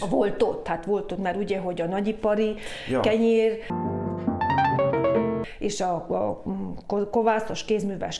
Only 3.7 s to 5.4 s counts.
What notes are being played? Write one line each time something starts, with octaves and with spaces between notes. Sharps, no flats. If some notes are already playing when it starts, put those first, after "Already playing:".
Already playing: G2 F3 A#3 A5
G1
F3
F2
A5
C#3 A#5
G5
A5
F1
C#5
E4 A#4
C#5
A3 A#4